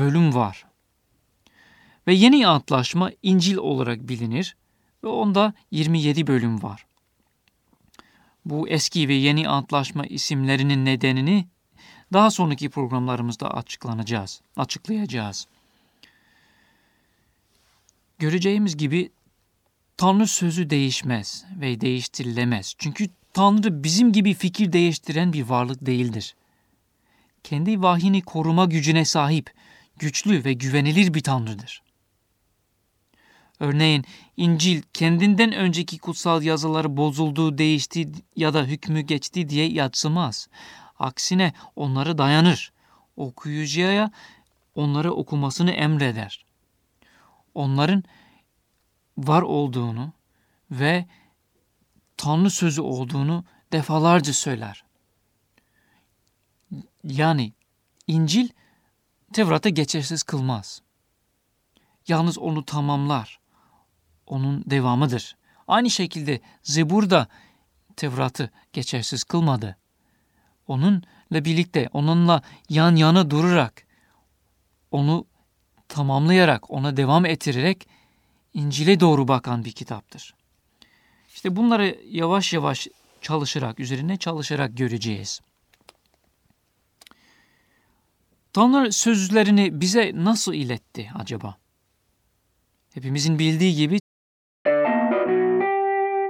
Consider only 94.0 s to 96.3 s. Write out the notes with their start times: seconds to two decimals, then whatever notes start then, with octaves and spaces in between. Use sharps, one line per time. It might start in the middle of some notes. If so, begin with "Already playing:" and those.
94.66 D3 D5
94.85 A#3 B3 C#4 D#5 F5 A5
95.11 F4 F#4 B4 D5 D#5
95.26 B2 F#3 F#4
95.60 G4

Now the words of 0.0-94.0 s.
bölüm var. Ve yeni antlaşma İncil olarak bilinir ve onda 27 bölüm var. Bu eski ve yeni antlaşma isimlerinin nedenini daha sonraki programlarımızda açıklanacağız, açıklayacağız. Göreceğimiz gibi Tanrı sözü değişmez ve değiştirilemez. Çünkü Tanrı bizim gibi fikir değiştiren bir varlık değildir. Kendi vahyini koruma gücüne sahip, güçlü ve güvenilir bir Tanrı'dır. Örneğin İncil kendinden önceki kutsal yazıları bozuldu, değişti ya da hükmü geçti diye yatsımaz. Aksine onları dayanır. Okuyucuya onları okumasını emreder. Onların var olduğunu ve Tanrı sözü olduğunu defalarca söyler. Yani İncil Tevrat'ı geçersiz kılmaz. Yalnız onu tamamlar. Onun devamıdır. Aynı şekilde Zebur da Tevrat'ı geçersiz kılmadı. Onunla birlikte, onunla yan yana durarak, onu tamamlayarak, ona devam ettirerek İncil'e doğru bakan bir kitaptır. İşte bunları yavaş yavaş çalışarak, üzerine çalışarak göreceğiz. Tanrı sözlerini bize nasıl iletti acaba? Hepimizin bildiği gibi